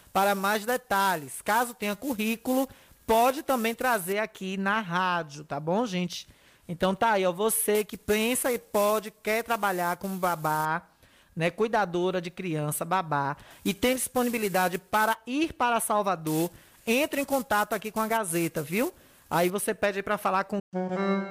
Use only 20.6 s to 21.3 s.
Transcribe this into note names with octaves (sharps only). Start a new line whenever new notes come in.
F#3
F#3
G3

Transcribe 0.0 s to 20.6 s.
para mais detalhes. Caso tenha currículo, pode também trazer aqui na rádio, tá bom, gente? Então tá aí, ó, você que pensa e pode, quer trabalhar como babá, né, cuidadora de criança, babá, e tem disponibilidade para ir para Salvador, entre em contato aqui com a Gazeta, viu? Aí você pede para falar com